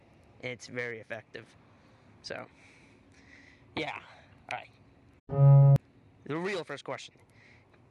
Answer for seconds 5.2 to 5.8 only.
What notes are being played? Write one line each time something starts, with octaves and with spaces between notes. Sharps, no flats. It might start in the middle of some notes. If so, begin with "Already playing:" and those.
C#3